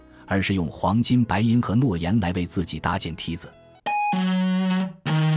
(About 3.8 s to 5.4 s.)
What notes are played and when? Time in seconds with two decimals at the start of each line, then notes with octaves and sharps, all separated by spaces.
3.87 G#5
4.13 F#3
5.06 D#2 D#3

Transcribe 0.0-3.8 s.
而是用黄金、白银和诺言来为自己搭建梯子。